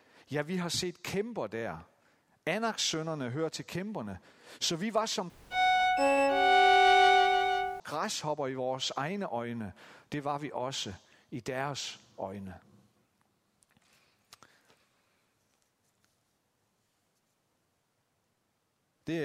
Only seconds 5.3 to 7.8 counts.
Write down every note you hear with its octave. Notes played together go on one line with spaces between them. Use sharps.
F#5
C#4 E7
G4 F#5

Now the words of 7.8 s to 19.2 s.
græshopper i vores egne øjne. Det var vi også i deres øjne. Det